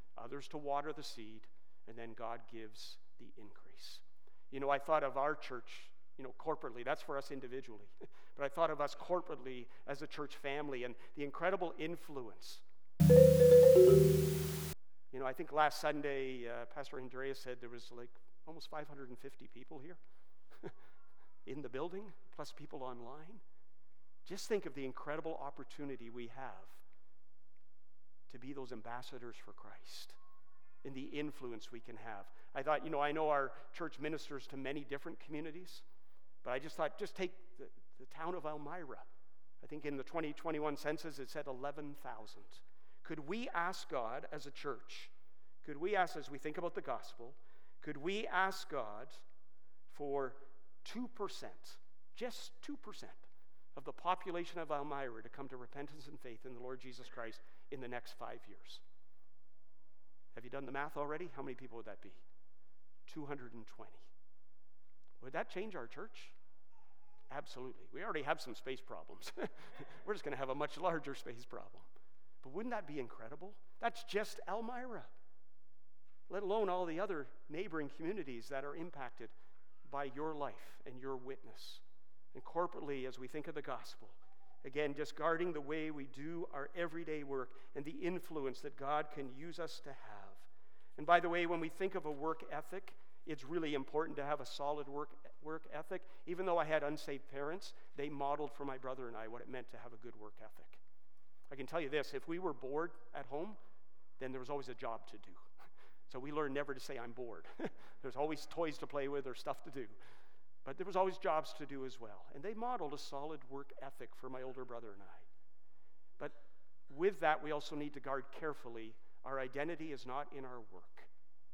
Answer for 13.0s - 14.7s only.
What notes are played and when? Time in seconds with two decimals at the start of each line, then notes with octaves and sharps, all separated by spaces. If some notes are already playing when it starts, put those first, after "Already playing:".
Already playing: E2 D#3 F#3
13.10 B4
13.16 C5
13.40 B4
13.51 B4
13.63 C5
13.76 F#4
13.87 D#2 D#3 G3 G4